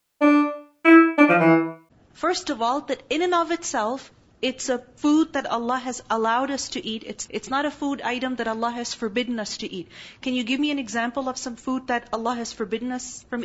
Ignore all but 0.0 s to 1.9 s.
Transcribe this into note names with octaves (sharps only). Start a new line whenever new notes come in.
D4
E4
D4
F3
E3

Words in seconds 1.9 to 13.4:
First of all, that in and of itself, it's a food that Allah has allowed us to eat. It's, it's not a food item that Allah has forbidden us to eat. Can you give me an example of some food that Allah has forbidden us from